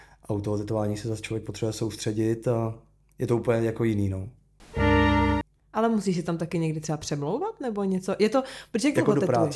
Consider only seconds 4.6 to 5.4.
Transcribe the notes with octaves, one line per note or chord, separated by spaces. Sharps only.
C#2 G2 G#3 D4 A#4 A#5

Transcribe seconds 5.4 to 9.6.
ale musíš si tam taky někdy třeba přemlouvat nebo něco? Je to, protože jak Jako do tetuješ?